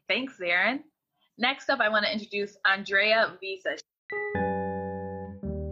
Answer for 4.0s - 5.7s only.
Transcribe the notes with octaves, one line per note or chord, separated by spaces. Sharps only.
G#4 B6
F#2 G3 B4 G#5 A6
D#2 G3